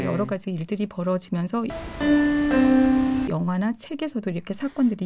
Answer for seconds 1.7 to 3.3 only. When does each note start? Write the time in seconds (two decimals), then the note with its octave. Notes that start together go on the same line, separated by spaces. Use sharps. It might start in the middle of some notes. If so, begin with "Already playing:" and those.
Already playing: E4
2.01 D4
2.51 C4